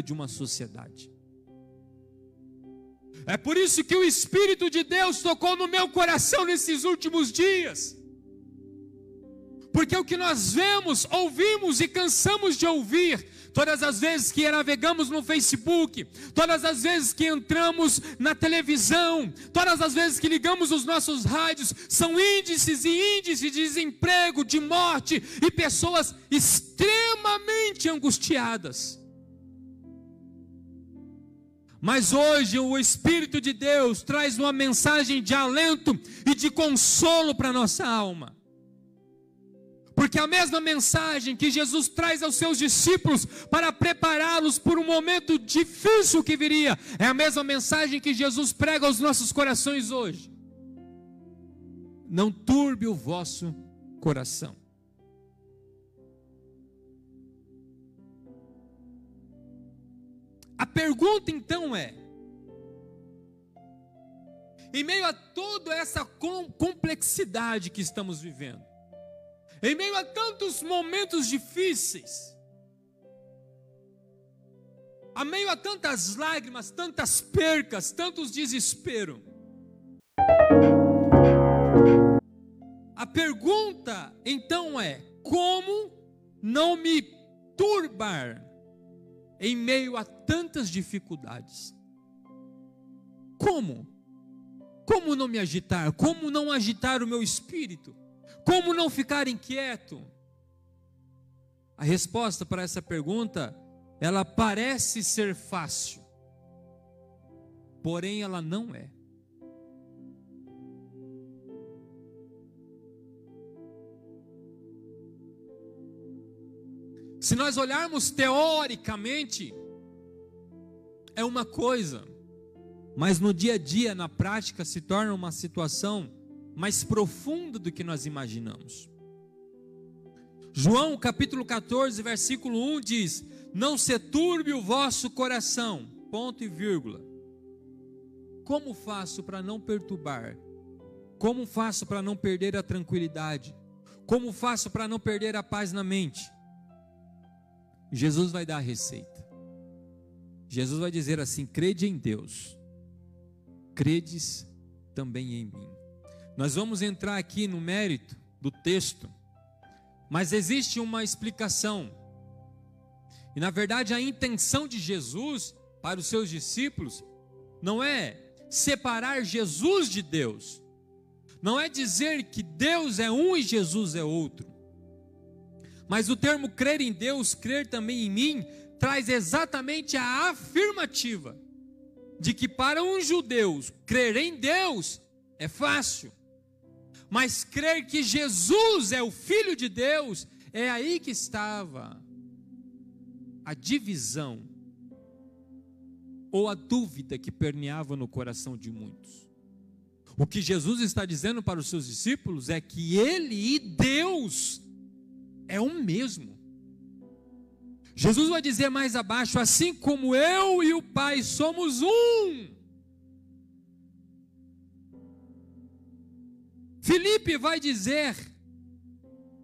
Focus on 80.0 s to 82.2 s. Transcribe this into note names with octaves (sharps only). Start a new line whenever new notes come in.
G5
E5
D#5
G2 D#3 A#3 C#4 C#5
C#2 C#3 G#3 B3 C#5
A#2 A#3 C#4 A#4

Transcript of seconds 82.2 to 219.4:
A pergunta então é: como não me turbar em meio a tantas dificuldades? Como? Como não me agitar? Como não agitar o meu espírito? Como não ficar inquieto? A resposta para essa pergunta, ela parece ser fácil, porém ela não é. Se nós olharmos teoricamente, é uma coisa, mas no dia a dia, na prática, se torna uma situação mais profunda do que nós imaginamos. João capítulo 14, versículo 1 diz: Não se turbe o vosso coração, ponto e vírgula. Como faço para não perturbar? Como faço para não perder a tranquilidade? Como faço para não perder a paz na mente? Jesus vai dar a receita. Jesus vai dizer assim: crede em Deus, credes também em mim. Nós vamos entrar aqui no mérito do texto mas existe uma explicação. E na verdade a intenção de Jesus para os seus discípulos não é separar Jesus de Deus. Não é dizer que Deus é um e Jesus é outro. Mas o termo crer em Deus, crer também em mim, traz exatamente a afirmativa de que para um judeu crer em Deus é fácil mas crer que Jesus é o Filho de Deus, é aí que estava a divisão ou a dúvida que permeava no coração de muitos. O que Jesus está dizendo para os seus discípulos é que Ele e Deus é o mesmo. Jesus vai dizer mais abaixo: assim como eu e o Pai somos um. Felipe vai dizer: